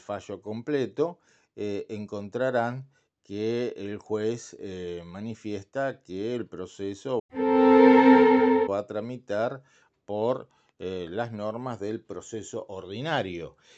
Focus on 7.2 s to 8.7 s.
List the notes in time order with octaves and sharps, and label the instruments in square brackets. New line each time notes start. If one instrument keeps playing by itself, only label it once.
[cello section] C4 A4 A#4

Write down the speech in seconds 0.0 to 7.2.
fallo completo, eh, encontrarán que el juez eh, manifiesta que el proceso